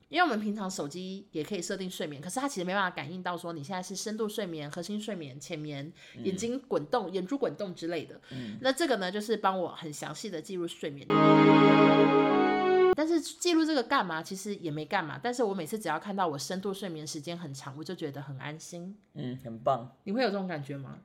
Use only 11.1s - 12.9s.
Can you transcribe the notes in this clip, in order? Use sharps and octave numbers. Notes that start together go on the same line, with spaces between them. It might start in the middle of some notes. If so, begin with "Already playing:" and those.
Already playing: D#3 G#3 C#4 D#4 G#4
F#4